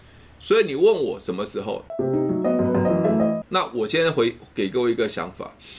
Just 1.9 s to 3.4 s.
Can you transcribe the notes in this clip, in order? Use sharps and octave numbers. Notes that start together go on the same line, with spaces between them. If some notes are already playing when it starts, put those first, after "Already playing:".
Already playing: E5
C3
D#4
F#3
B3 D#5
F#2
B4
F#2
E3 D#5
A3 E5
D#5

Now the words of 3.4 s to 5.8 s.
那我现在回给各位一个想法，